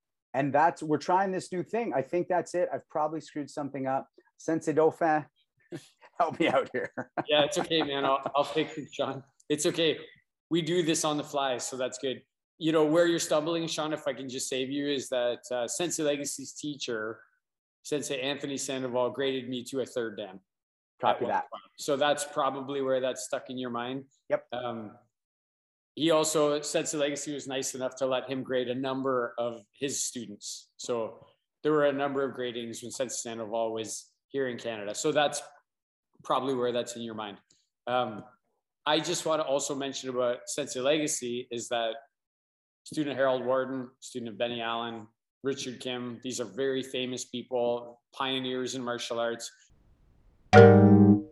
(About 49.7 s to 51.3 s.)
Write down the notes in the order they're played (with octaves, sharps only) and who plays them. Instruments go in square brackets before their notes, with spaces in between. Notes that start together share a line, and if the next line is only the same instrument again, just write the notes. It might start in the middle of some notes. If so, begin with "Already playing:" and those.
[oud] G#2 G3 [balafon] A#4 D5 F#5